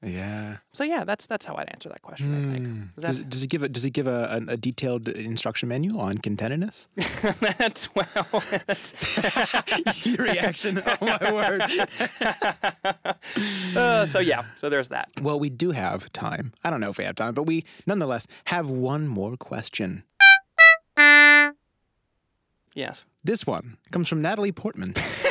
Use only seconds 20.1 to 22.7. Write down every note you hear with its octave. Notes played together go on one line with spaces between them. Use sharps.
G5
E5
D4